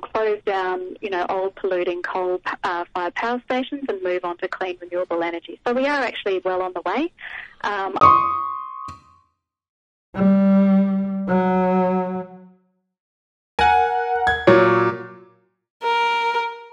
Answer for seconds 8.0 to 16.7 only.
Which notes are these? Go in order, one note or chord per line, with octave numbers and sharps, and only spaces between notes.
C6 C#6 D#6
G3
F#3
A#4 F#5 G#5
G#6
A#2 F#3 C#5
A#4